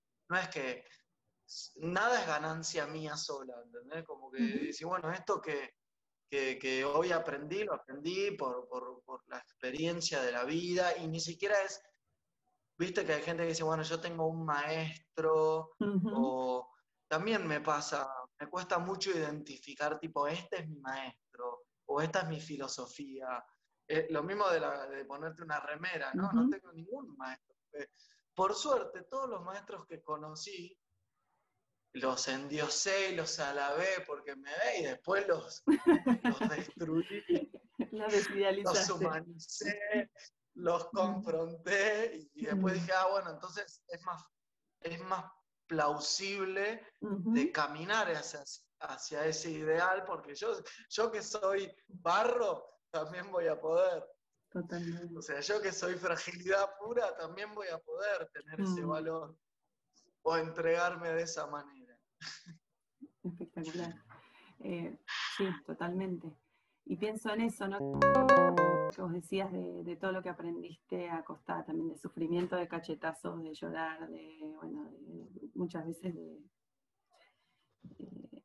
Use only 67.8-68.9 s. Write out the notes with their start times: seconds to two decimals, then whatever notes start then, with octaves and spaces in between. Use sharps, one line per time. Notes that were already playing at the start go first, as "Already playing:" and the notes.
Already playing: C#3
67.94 C#2
68.02 C#5
68.15 C4
68.29 C#5
68.37 F3
68.58 D#3 C5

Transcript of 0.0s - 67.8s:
No es que nada es ganancia mía sola, ¿entendés? Como que dice, bueno, esto que, que, hoy aprendí, lo aprendí por, la experiencia de la vida y ni siquiera es, viste que hay gente que dice, bueno, yo tengo un maestro o también me pasa, me cuesta mucho identificar tipo, este es mi maestro o esta es mi filosofía. Eh, lo mismo de, ponerte una remera, ¿no? No tengo ningún maestro. Por suerte, todos los maestros que conocí los endiosé y los alabé porque me ve y después los, los destruí, los humanicé, los confronté y, después dije, ah, bueno, entonces es más, es más plausible de caminar hacia, hacia, ese ideal porque yo, yo que soy barro también voy a poder. Totalmente. O sea, yo que soy fragilidad pura también voy a poder tener ese valor o entregarme de esa manera. Espectacular. Eh, sí, totalmente. Y pienso en eso, ¿no?